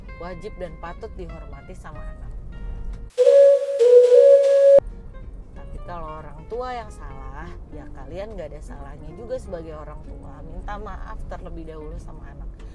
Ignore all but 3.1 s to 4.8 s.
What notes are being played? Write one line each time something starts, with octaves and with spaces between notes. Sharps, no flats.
B4
C#5
A#4
B4
B4
C#5
C#5